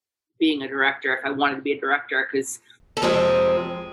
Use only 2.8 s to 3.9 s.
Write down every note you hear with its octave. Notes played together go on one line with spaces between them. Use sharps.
A4
F2 C3 F3 G#3 C4 G#4